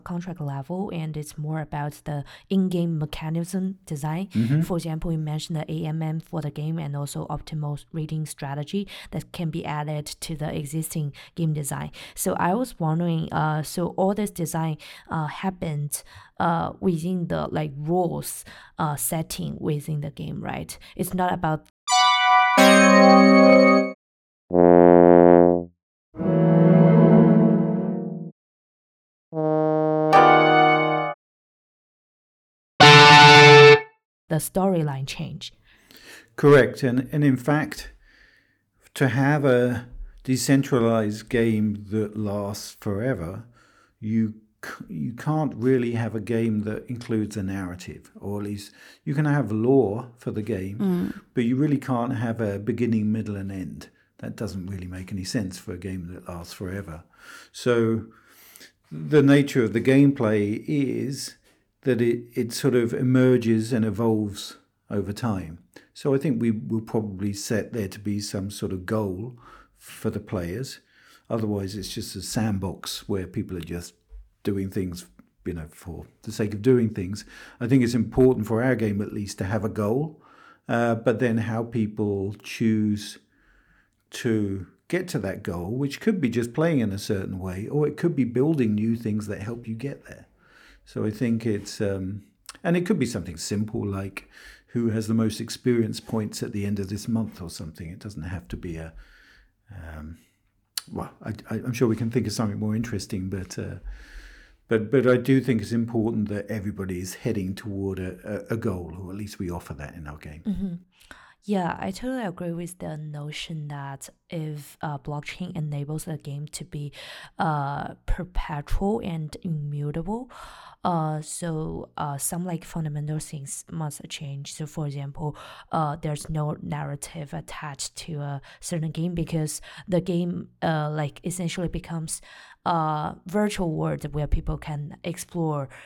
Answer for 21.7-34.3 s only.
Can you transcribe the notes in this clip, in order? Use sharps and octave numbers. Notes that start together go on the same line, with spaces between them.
F#5 B5 D6
G3 C4 C#5 D#5 C#7
F2
E3 F#3 A3 A#3
D#3
B3 F4 G4 G#4 D5 F#5
A4 F#5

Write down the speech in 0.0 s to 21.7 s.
contract level and it's more about the in-game mechanism design. Mm-hmm. For example, you mentioned the AMM for the game and also optimal rating strategy that can be added to the existing game design. So I was wondering, uh, so all this design uh, happened uh, within the like rules uh, setting within the game, right? It's not about